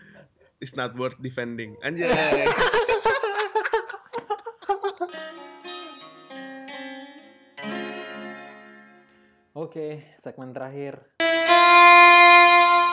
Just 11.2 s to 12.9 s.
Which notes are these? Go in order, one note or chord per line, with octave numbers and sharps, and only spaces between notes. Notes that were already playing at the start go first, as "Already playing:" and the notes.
Already playing: E4
F4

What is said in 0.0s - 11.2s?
is not worth defending anjay Oke, segmen terakhir.